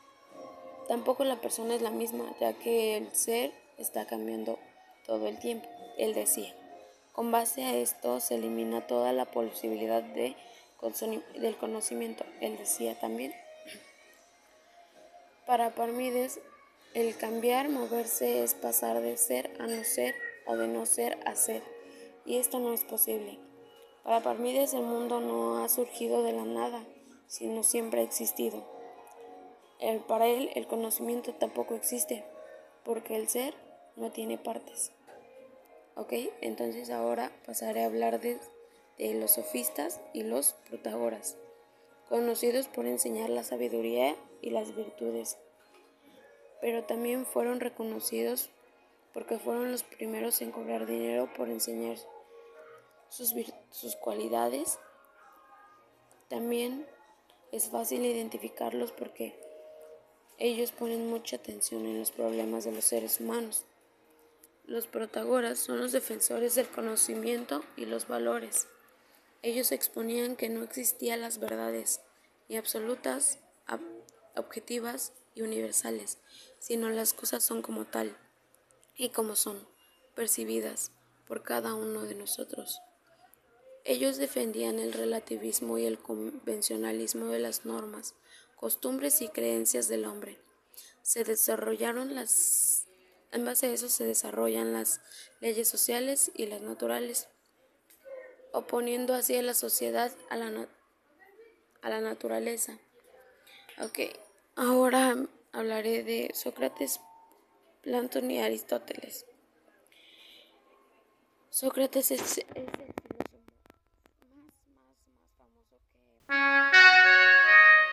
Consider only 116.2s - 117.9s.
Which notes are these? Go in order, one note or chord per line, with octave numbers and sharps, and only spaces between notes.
C#4
F#4
C#5
D#5